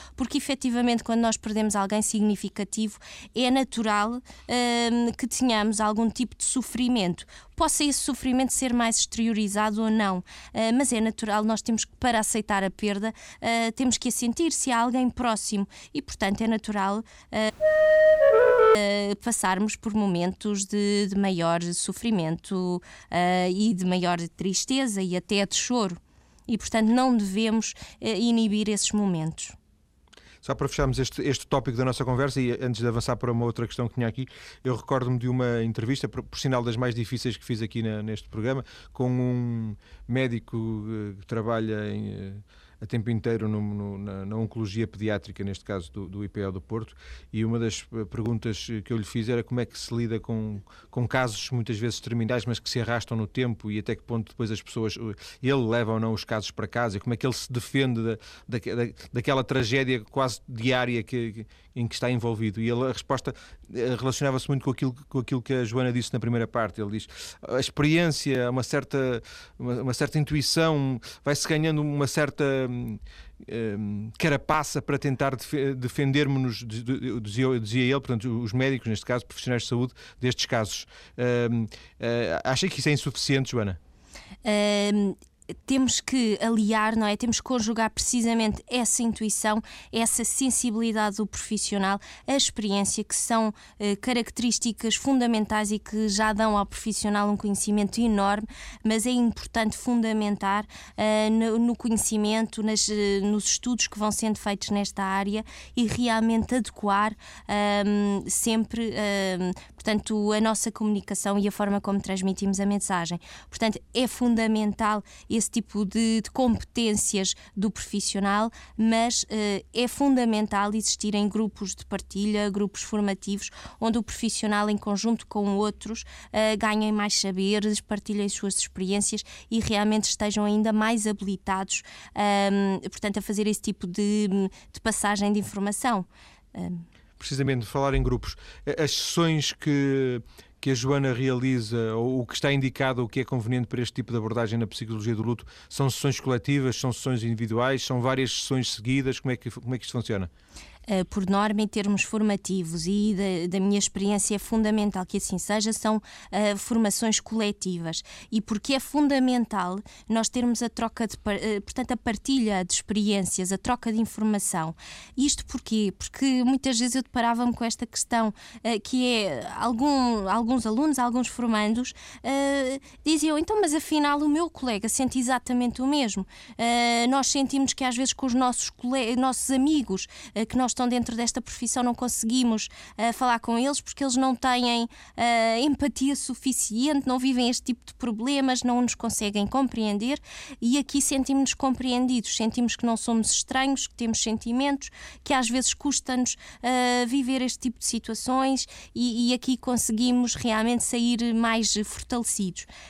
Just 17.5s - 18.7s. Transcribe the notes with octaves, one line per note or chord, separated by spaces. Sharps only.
D#5
C#5
A4
B4
A4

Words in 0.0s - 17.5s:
porque efetivamente quando nós perdemos alguém significativo é natural uh, que tenhamos algum tipo de sofrimento possa esse sofrimento ser mais exteriorizado ou não. Uh, mas é natural, nós temos que, para aceitar a perda, uh, temos que a sentir se há alguém próximo e, portanto, é natural